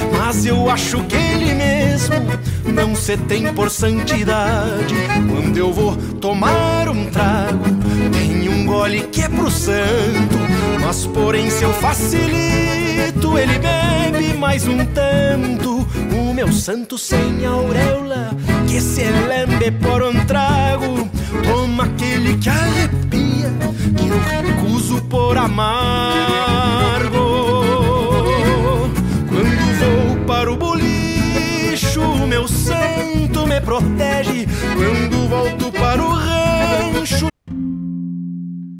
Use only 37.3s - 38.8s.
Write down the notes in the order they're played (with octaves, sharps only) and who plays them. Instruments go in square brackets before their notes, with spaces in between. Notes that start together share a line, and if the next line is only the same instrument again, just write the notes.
[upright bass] F3 C4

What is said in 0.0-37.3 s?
mas eu acho que ele mesmo não se tem por santidade. Quando eu vou tomar um trago, tem um gole que é pro santo, mas porém se eu facilito, ele bebe mais um tanto. O meu santo sem auréola, que se lembre por um trago, toma aquele que arrepia, que eu recuso por amargo. Quando vou para o bolicho, o meu santo me protege. Quando volto para o rancho,